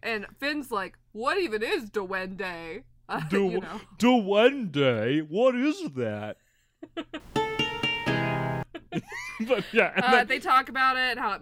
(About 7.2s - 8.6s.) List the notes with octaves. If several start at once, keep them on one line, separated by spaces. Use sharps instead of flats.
A4
A#4
A#4
C3 E3 G#3 G#4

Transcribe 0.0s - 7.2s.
and Finn's like, "What even is Duende?" Uh, do, you know. day what is that